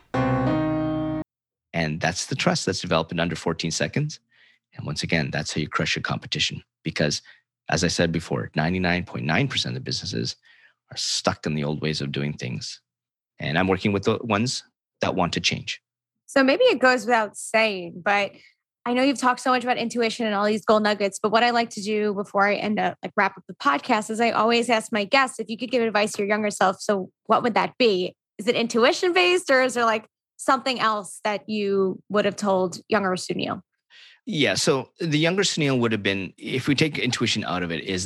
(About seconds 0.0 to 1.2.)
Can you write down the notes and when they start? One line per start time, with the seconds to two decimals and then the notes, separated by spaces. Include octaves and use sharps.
0.14 C2 B2 C4
0.47 D#3 D#4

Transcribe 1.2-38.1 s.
And that's the trust that's developed in under 14 seconds. And once again, that's how you crush your competition. Because as I said before, 99.9% of the businesses are stuck in the old ways of doing things. And I'm working with the ones that want to change. So maybe it goes without saying, but I know you've talked so much about intuition and all these gold nuggets, but what I like to do before I end up like wrap up the podcast is I always ask my guests if you could give advice to your younger self. So what would that be? Is it intuition based or is there like something else that you would have told younger Sunil? Yeah. So the younger Sunil would have been, if we take intuition out of it, is